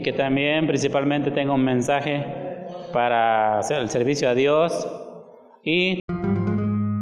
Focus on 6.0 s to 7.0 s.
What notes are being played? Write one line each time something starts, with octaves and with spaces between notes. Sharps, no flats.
F3
G#2 G3
F3
G#3
G#3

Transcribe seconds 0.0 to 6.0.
que también principalmente tenga un mensaje para hacer el servicio a Dios y